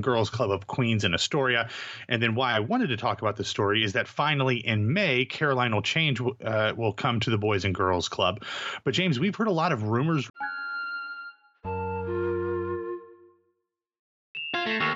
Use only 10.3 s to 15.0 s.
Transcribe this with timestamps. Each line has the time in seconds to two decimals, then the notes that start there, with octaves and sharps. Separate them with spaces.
10.40 G#5 F6 F#6 G#6
11.65 F#2 A#4 A5
12.06 F4
14.35 E7 F7
14.54 F4 G#6
14.66 A3 A#6 C7
14.80 D#2 C#6 E6 A#6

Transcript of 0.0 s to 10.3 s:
Girls Club of Queens in Astoria. And then why I wanted to talk about the story is that finally in May, Caroline will change uh, will come to the Boys and Girls Club. But James, we've heard a lot of rumors